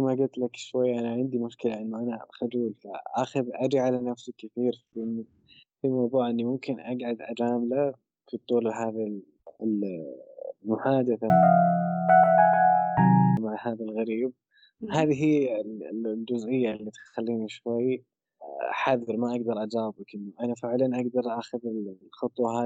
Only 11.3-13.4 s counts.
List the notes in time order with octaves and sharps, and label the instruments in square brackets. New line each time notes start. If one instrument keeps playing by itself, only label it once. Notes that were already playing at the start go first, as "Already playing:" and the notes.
Already playing: [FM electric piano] C#3 F3 E5 F#5
D#5 F5
E5 F#5
E5 F#5
F#5 G#5
F#5 G#5
C3 D#3 F#3 G#5 A#5